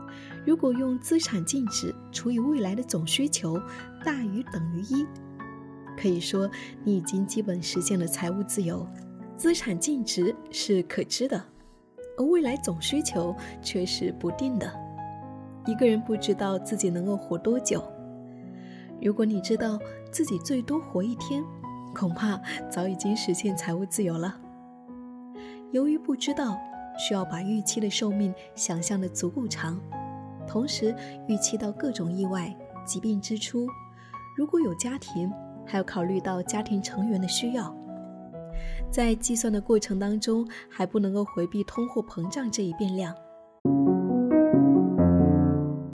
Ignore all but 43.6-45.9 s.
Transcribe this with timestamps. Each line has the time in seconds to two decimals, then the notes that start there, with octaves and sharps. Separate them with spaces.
43.65 C#3
43.86 F#3
44.09 B3
44.31 D#4
44.53 C#3
44.75 F#3
44.98 F2
45.19 D3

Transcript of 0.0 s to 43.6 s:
如果用资产净值除以未来的总需求大于等于一。可以说，你已经基本实现了财务自由。资产净值是可知的，而未来总需求却是不定的。一个人不知道自己能够活多久。如果你知道自己最多活一天，恐怕早已经实现财务自由了。由于不知道，需要把预期的寿命想象的足够长，同时预期到各种意外、疾病支出。如果有家庭，还要考虑到家庭成员的需要，在计算的过程当中，还不能够回避通货膨胀这一变量，